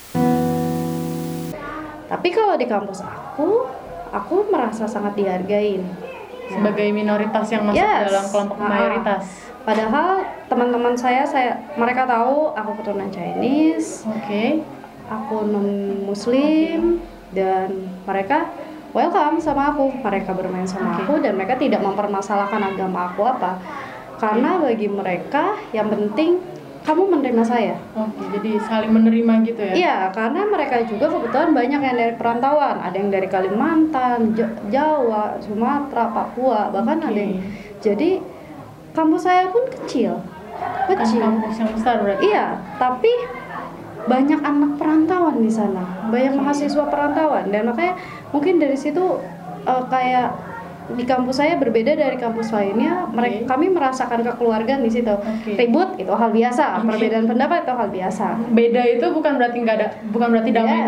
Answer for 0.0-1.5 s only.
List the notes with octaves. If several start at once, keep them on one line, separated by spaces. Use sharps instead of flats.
F#2 E3 B3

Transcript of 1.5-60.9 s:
Tapi kalau di kampus aku, aku merasa sangat dihargain. Sebagai minoritas yang masuk Yes. dalam kelompok Ah. mayoritas. Padahal teman-teman saya, saya mereka tahu aku keturunan Chinese, Oke. aku non muslim dan mereka welcome sama aku mereka bermain sama Oke. aku dan mereka tidak mempermasalahkan agama aku apa karena bagi mereka yang penting kamu menerima saya. Oke, jadi saling menerima gitu ya? Iya, karena mereka juga kebetulan banyak yang dari perantauan, ada yang dari Kalimantan, Ja- Jawa, Sumatera, Papua, bahkan Oke. ada yang jadi kampus saya pun kecil, Kan kecil. kampus yang besar berarti? Iya, tapi banyak anak perantauan di sana, banyak mahasiswa perantauan dan makanya mungkin dari situ eh, kayak di kampus saya berbeda dari kampus lainnya. Mereka kami merasakan kekeluargaan di situ. Oke. Ribut itu hal biasa, Oke. perbedaan pendapat itu hal biasa. Beda itu bukan berarti nggak ada, bukan berarti damai Yes.